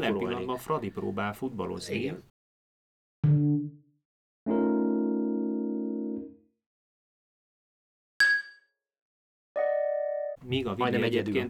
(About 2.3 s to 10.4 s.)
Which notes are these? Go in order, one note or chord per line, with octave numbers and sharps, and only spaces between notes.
D3
A3 C#4 D#4 F4 A#4
G#6
D5 D#5 F#5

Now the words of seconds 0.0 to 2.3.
Jelen pillanatban Fradi próbál futballozni, Igen.